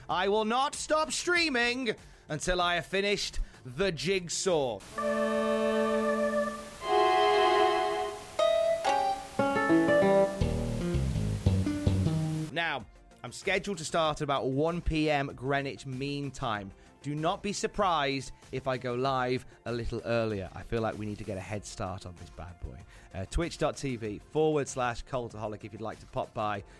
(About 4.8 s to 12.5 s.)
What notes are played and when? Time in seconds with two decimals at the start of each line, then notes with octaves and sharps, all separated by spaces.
4.98 A3 D5
6.85 F4 F#4 G#4 E5 C6
8.39 D#5 E5
8.84 G#3 C#4 G4 G5
9.39 C#4
9.55 A4
9.69 E3
9.88 D5
10.02 G3
10.41 D#1
10.81 F3
10.94 C2
11.15 G#1
11.46 F#2
11.66 D4
11.86 F#2
12.05 D#3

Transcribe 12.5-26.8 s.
Now, I'm scheduled to start at about 1 p.m. Greenwich Mean Time. Do not be surprised if I go live a little earlier. I feel like we need to get a head start on this bad boy. Uh, Twitch.tv forward slash cultaholic if you'd like to pop by